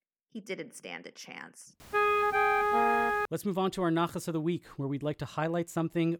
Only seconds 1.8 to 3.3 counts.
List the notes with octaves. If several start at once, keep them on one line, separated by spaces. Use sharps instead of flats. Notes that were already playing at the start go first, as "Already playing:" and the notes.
G#4 G#5
G#4 G5
A#3 G#5